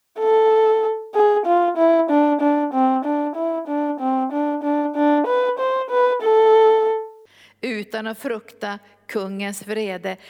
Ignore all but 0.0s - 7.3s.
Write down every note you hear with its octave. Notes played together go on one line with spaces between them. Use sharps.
A4
G#4
F4
E4
D4
D4
C4
D4
E4
D4
C4
D4
D4
D4
B4
C5
B4
A4